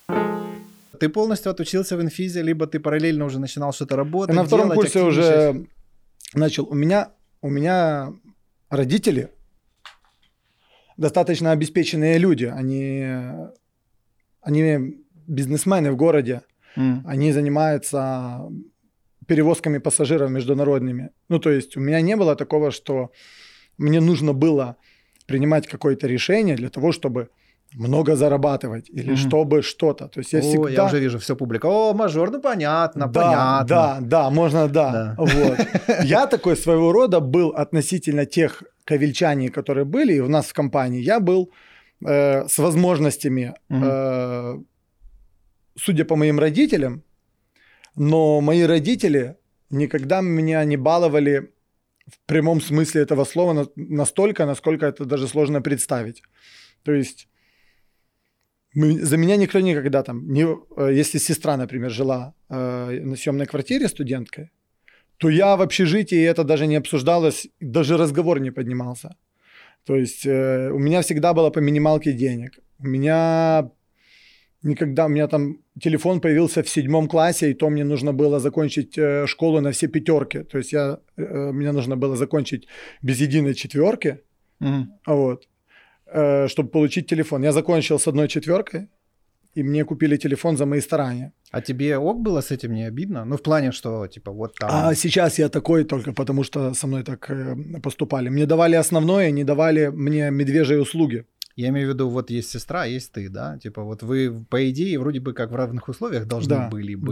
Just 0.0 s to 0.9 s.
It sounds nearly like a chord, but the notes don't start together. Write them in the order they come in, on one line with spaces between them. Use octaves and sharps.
F3 A4 G#3